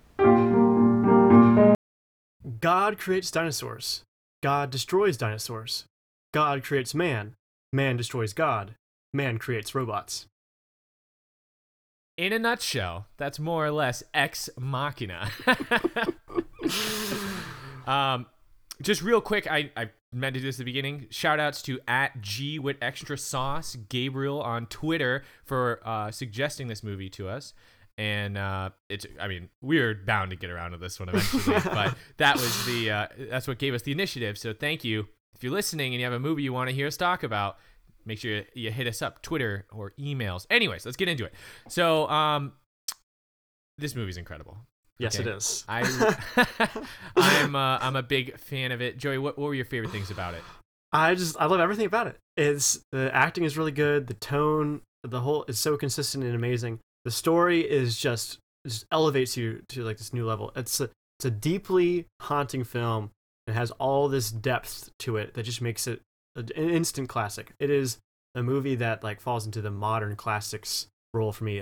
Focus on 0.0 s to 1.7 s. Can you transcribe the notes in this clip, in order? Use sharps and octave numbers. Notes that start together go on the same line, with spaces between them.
G4
A#2 F4
G3 A#3
A#2
G3 A#3
A#2
G#3